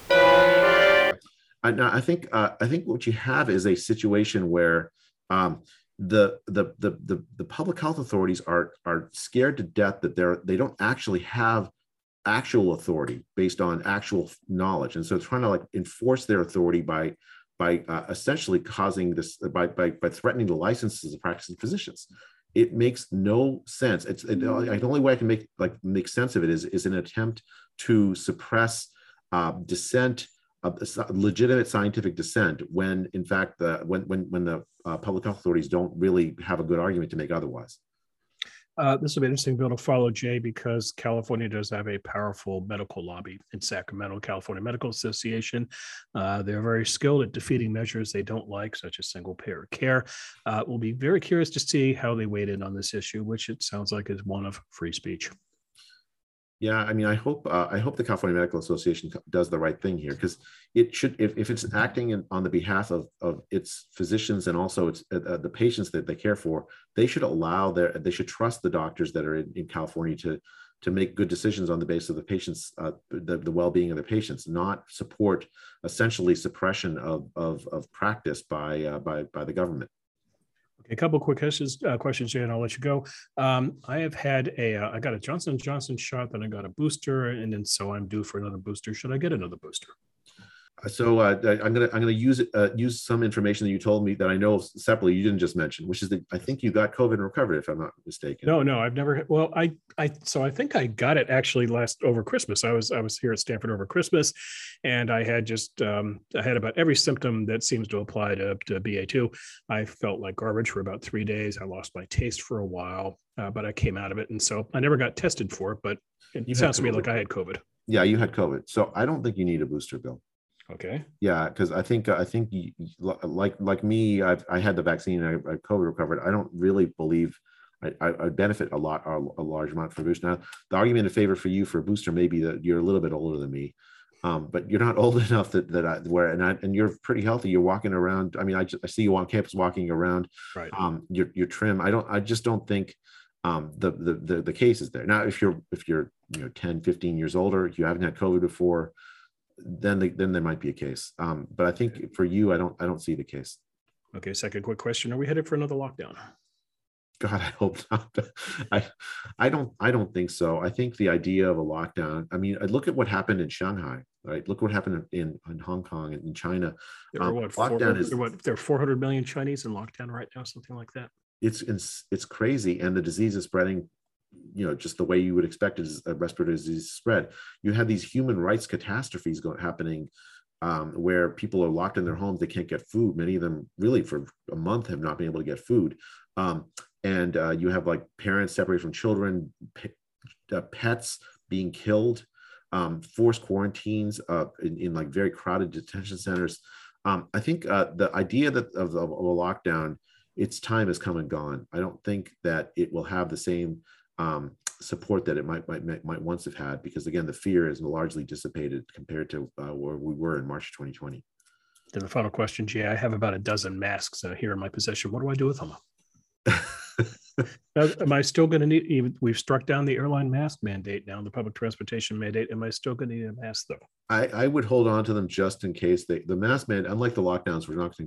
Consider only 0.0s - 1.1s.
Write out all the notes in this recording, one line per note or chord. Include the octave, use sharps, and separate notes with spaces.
E3 F3 B4 C#5
D2 F4 G4 D5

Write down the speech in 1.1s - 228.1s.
right. I, I think uh, I think what you have is a situation where um, the, the the the the public health authorities are are scared to death that they're they don't actually have actual authority based on actual knowledge. And so trying to like enforce their authority by by uh, essentially causing this by, by by threatening the licenses of practicing physicians. It makes no sense. It's it, the only way i can make like make sense of it is is an attempt to suppress uh, dissent legitimate scientific dissent when in fact the when when when the uh, public health authorities don't really have a good argument to make otherwise. Uh, this will be interesting bill to follow jay because california does have a powerful medical lobby in sacramento california medical association. Uh, they're very skilled at defeating measures they don't like such as single payer care. Uh, we'll be very curious to see how they weighed in on this issue which it sounds like is one of free speech yeah, I mean, I hope uh, I hope the California Medical Association does the right thing here because it should, if, if it's acting in, on the behalf of, of its physicians and also its uh, uh, the patients that they care for, they should allow their they should trust the doctors that are in, in California to to make good decisions on the basis of the patients uh, the, the well-being of the patients, not support essentially suppression of of, of practice by uh, by by the government. Okay, a couple quick questions, uh, questions, Jay, and I'll let you go. Um, I have had a, uh, I got a Johnson Johnson shot, then I got a booster, and then so I'm due for another booster. Should I get another booster? So uh, I'm gonna I'm gonna use it uh, use some information that you told me that I know separately you didn't just mention, which is that I think you got COVID and recovered if I'm not mistaken. No, no, I've never. Well, I I so I think I got it actually last over Christmas. I was I was here at Stanford over Christmas, and I had just um, I had about every symptom that seems to apply to, to BA2. I felt like garbage for about three days. I lost my taste for a while, uh, but I came out of it, and so I never got tested for it. But it you sounds to me like I had COVID. Yeah, you had COVID, so I don't think you need a booster, Bill. Okay. Yeah, because I think I think like like me, I've I had the vaccine. I, I COVID recovered. I don't really believe I, I benefit a lot a, a large amount from booster. Now, the argument in favor for you for a booster may be that you're a little bit older than me. Um, but you're not old enough that that I where and I and you're pretty healthy. You're walking around. I mean, I, just, I see you on campus walking around. Right. Um, you're you're trim. I don't. I just don't think um, the, the the the case is there. Now, if you're if you're you know 10, 15 years older, you haven't had COVID before, then the, then there might be a case. Um, but I think for you, I don't I don't see the case. Okay. Second quick question: Are we headed for another lockdown? God, I hope not. I, I don't, I don't think so. I think the idea of a lockdown. I mean, look at what happened in Shanghai, right? Look what happened in in Hong Kong and in China. There are um, what, lockdown is what? There are 400 million Chinese in lockdown right now, something like that. It's it's it's crazy, and the disease is spreading you know just the way you would expect a respiratory disease spread. You have these human rights catastrophes going happening um, where people are locked in their homes they can't get food. Many of them really for a month have not been able to get food. Um, and uh, you have like parents separated from children uh, pets being killed um, forced quarantines uh, in, in, like very crowded detention centers. Um, i think uh, the idea that of, of a lockdown its time has come and gone. I don't think that it will have the same um, support that it might, might might once have had because again the fear is largely dissipated compared to uh, where we were in March 2020. Then the final question, Jay. I have about a dozen masks uh, here in my possession. What do I do with them? Now, am I still going to need? We've struck down the airline mask mandate now, the public transportation mandate. Am I still going to need a mask though? I, I would hold on to them just in case they the mask mandate. Unlike the lockdowns, we're not getting